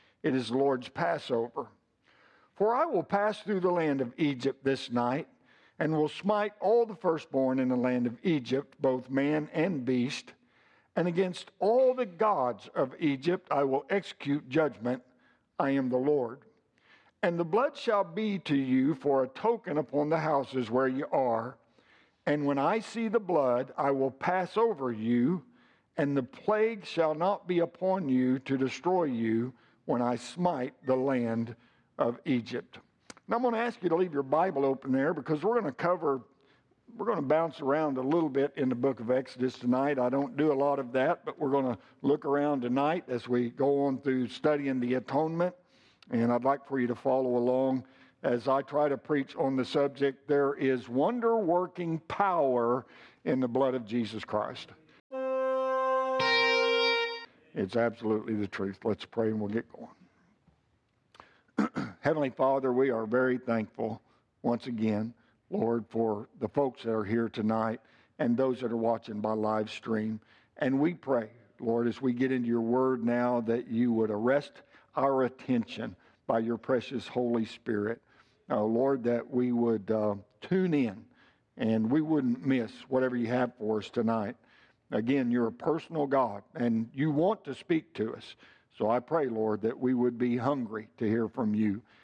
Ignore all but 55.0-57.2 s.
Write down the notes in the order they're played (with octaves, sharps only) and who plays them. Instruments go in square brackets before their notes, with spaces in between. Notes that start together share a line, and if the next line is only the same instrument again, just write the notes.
[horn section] C4 C5
[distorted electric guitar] A#4